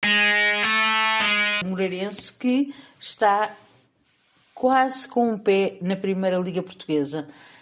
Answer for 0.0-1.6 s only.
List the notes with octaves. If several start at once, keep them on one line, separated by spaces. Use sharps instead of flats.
G#3
A3
G#3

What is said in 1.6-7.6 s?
Moreirense, que está quase com um pé na Primeira Liga Portuguesa